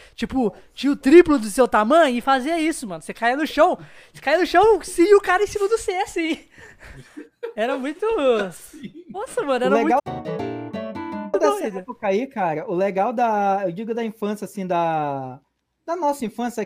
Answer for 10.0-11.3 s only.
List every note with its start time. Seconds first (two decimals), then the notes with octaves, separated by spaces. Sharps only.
10.06 D#2 C3 F#4 C5 C#5 F#5
10.25 E3 A4 B4 C#5 D#5
10.39 A#2 D4 E4 G4 F5 A5
10.73 A3 C#5 D5 E5
10.95 D4 E4
11.12 G#3 D4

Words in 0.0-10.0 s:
tipo, tinha o triplo do seu tamanho e fazia isso, mano. Você caía no chão, você caía no chão e o cara em cima do C, assim. Era muito. Nossa, mano, O era legal